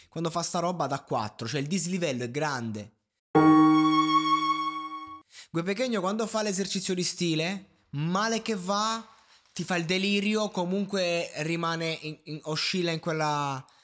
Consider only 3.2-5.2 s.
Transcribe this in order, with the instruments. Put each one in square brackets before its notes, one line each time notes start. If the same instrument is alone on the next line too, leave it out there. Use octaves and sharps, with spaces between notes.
[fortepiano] D#3 [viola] C#6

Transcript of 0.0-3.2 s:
Quando fa sta roba da 4, cioè il dislivello è grande.